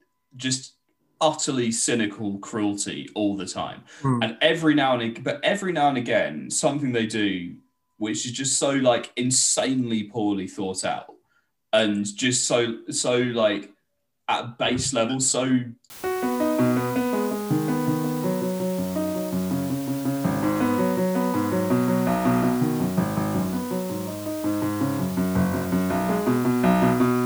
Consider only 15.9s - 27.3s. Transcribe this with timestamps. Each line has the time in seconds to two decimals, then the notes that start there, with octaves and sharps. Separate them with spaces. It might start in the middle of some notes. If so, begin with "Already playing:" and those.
16.04 F#4
16.22 B3
16.40 D#4
16.59 B2
16.76 B3
16.96 B3
17.13 G#3
17.31 G#3
17.50 D#3
17.68 B3
17.87 D#3
18.04 B3
18.24 F#3
18.41 F#3
18.60 F#3
18.78 F#2
18.96 D#4
19.15 F#3
19.32 F#2
19.51 C#3
19.70 C#3
19.87 C#3
20.05 C#3
20.24 G#1
20.43 G#2
20.60 B3
20.78 F#3
20.97 F#3
21.15 B3
21.34 G#2
21.52 F#3
21.70 B2
21.88 F#3
22.07 B1
22.25 B2
22.43 B2
22.61 D#3
22.80 F#2
22.97 G#1
23.17 G#1
23.34 F#2
23.53 B3
23.71 F#3
23.90 G#2
24.07 D#4
24.26 D#4
24.44 G#2
24.62 G#2
24.81 C#3
24.99 F#2
25.17 F#2
25.35 F#1
25.53 F#2
25.72 F#2
25.90 B1
26.09 G#3
26.26 B2
26.45 B2
26.63 B1
26.82 B2
27.00 B2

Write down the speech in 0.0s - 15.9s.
just utterly cynical cruelty all the time Hmm. and every now and but every now and again something they do which is just so like insanely poorly thought out and just so so like at base level so